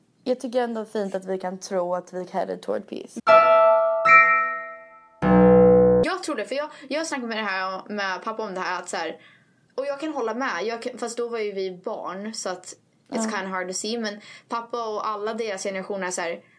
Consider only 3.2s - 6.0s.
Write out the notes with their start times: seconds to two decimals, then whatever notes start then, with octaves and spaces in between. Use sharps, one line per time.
3.27 E5 A5 D6 E6 F6
4.05 E6 A#6 C7 D7
5.22 B1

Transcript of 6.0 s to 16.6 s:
Jag tror det, för jag, jag snackade med, det här, med pappa om det här att så här, och jag kan hålla med, jag kan, fast då var ju vi barn så att it's kind of hard to see men pappa och alla deras generationer så här,